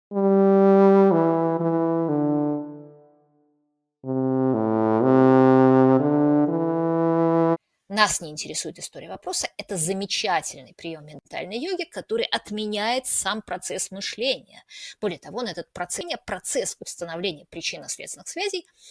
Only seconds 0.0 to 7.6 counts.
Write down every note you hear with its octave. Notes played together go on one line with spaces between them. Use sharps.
G3
E3
E3
D3
C3
A2
C3
D3
E3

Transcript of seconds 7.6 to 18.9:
Нас не интересует история вопроса. Это замечательный прием ментальной йоги, который отменяет сам процесс мышления. Более того, на этот процесс, процесс установления причинно-следственных связей